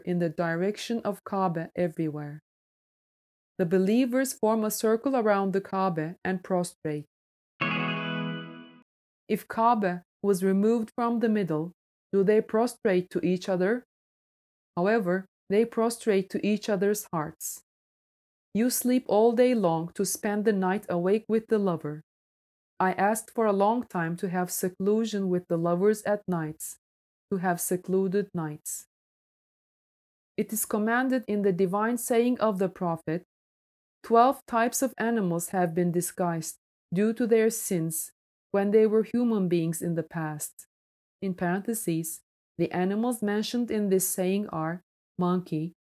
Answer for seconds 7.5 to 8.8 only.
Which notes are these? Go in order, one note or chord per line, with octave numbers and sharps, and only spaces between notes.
E3 G#3 B3 E4 C#5
G#4
F#4
G#4
B4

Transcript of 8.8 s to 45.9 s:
If Kaaba was removed from the middle, do they prostrate to each other? However, they prostrate to each other's hearts. You sleep all day long to spend the night awake with the lover. I asked for a long time to have seclusion with the lovers at nights, to have secluded nights. It is commanded in the divine saying of the Prophet Twelve types of animals have been disguised due to their sins when they were human beings in the past. In parentheses, the animals mentioned in this saying are monkey,